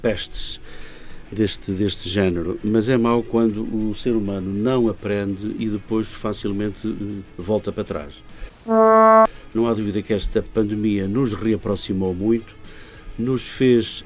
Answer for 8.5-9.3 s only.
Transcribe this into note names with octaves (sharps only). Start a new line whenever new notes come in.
A3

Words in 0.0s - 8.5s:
pestes deste, deste género. Mas é mau quando o ser humano não aprende e depois facilmente uh, volta para trás.